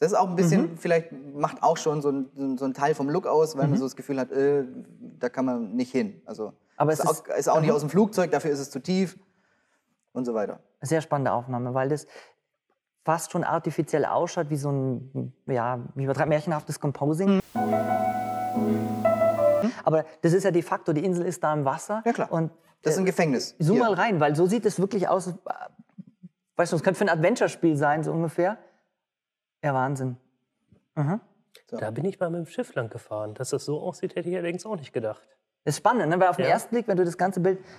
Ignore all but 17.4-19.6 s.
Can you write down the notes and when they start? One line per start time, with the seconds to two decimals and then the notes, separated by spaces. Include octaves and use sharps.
17.55 A2 G#3 B3 F#5
17.72 E5
17.88 F#5
18.54 A2 G#3 B3
19.05 E5
19.21 E5
19.37 D5